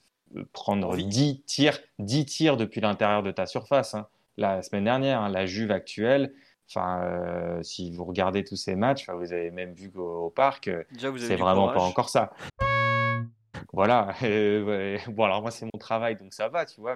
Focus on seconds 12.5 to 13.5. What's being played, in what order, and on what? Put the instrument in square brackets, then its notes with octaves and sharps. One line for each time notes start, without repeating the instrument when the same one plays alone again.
[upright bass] A#2 [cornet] C#5